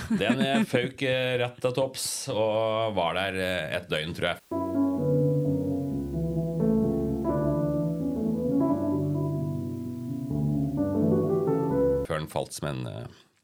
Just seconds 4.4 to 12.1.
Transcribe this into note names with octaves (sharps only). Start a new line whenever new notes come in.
F#2 E4
F#2 C#4
D3 B3
C#3
F#2
C#3
C#2
E3
E3
C#2 A3
C#2
C#2
E4
D2 D4
E3
E3
E2 C#4
A3
E2
B3
C#3
C#4
E4
G2 D4
D3 F#4
G2 E4
B2
B2
B2
C#3
D2
C#3
G2 D4
A3
E3
F#4
E3
G4
C#3 A4
C#2 B4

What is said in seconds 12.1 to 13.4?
før den falt som en